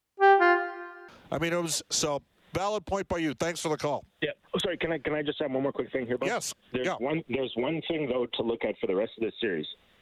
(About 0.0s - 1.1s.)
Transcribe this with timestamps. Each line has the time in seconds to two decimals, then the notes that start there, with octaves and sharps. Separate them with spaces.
0.20 G4
0.40 F4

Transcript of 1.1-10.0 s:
I mean, it was so valid point by you. Thanks for the call. Yeah. Sorry. Can I can I just add one more quick thing here? Bob? Yes. There's yeah. one. There's one thing though to look at for the rest of this series.